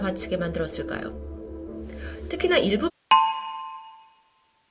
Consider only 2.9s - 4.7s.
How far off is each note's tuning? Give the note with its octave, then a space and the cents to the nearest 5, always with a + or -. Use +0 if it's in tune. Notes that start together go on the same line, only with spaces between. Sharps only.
A5 +15 C6 +0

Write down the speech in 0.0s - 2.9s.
바치게 만들었을까요? 특히나 일부